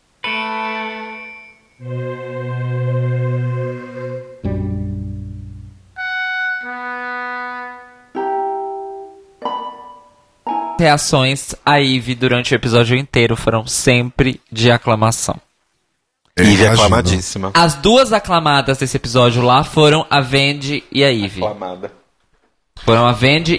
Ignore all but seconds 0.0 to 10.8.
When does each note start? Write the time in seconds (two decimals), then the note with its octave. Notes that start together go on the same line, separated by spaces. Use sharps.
0.24 A3 A4 B4 C#7 D7
1.78 B2 C5
4.43 A#1 F#2 G3
5.98 F#5
6.64 B3
8.15 E4 G4 A#5
9.42 D5 B5
10.47 E4 G#5 A#5